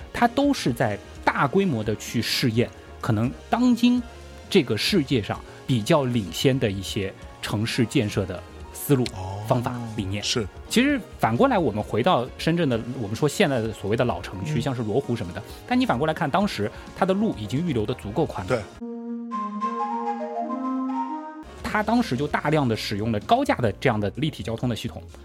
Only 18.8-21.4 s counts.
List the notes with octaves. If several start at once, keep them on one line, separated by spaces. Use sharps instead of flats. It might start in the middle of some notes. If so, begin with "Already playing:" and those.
Already playing: A#3
G#3 C6
G#3
A#3 C6
G#5
A#3 A#5
G#5
A#3 D#5
F5
D#4
C4 C6
C6
G#5
A#5
D#4